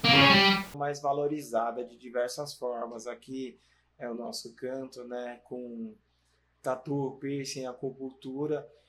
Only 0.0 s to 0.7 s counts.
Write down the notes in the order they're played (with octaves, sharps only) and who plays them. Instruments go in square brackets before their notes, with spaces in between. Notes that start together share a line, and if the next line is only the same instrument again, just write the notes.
[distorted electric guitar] A#3
C#3
C#4
G3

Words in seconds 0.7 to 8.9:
mais valorizada de diversas formas. Aqui é o nosso canto, né? Com tatu, piercing, acupuntura,